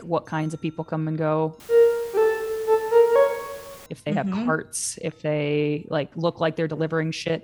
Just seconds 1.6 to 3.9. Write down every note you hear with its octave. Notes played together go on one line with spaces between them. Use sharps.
A#4
G4
A4
A4
A#4
A#4
C#5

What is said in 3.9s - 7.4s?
If they have Mhm. carts, if they like look like they're delivering shit,